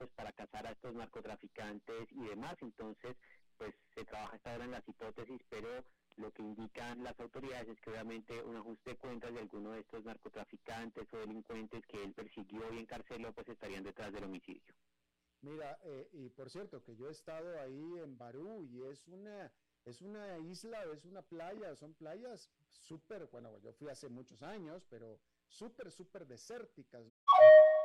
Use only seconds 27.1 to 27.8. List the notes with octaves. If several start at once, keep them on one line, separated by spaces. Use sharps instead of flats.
C#6
F#5
D#5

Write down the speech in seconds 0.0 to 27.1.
pues para cazar a estos narcotraficantes y demás. Entonces, pues se trabaja hasta ahora en las hipótesis, pero lo que indican las autoridades es que obviamente un ajuste de cuentas de alguno de estos narcotraficantes o delincuentes que él persiguió y encarceló, pues estarían detrás del homicidio. Mira, eh, y por cierto, que yo he estado ahí en Barú y es una, es una isla, es una playa, son playas súper, bueno, yo fui hace muchos años, pero súper, súper desérticas,